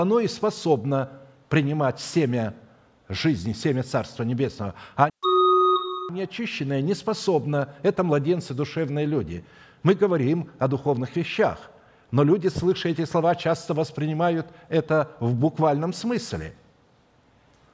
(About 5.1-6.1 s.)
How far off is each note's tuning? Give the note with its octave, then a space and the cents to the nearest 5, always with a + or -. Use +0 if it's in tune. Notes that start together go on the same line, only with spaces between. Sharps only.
F#4 +0 D#6 +0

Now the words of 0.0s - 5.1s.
оно и способно принимать семя жизни, семя Царства Небесного, а